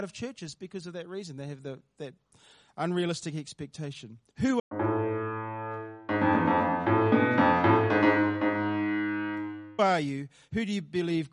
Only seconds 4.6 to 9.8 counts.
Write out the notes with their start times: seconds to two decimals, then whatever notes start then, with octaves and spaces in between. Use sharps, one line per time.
4.71 G#2
4.79 A2
6.09 G#2
6.21 F2
6.34 E2
6.47 F2
6.61 F2
6.87 A2
7.12 B2
7.38 F2
7.64 A2
7.90 G#2
8.03 G#2
8.41 G#2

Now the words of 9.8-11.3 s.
are you? Who do you believe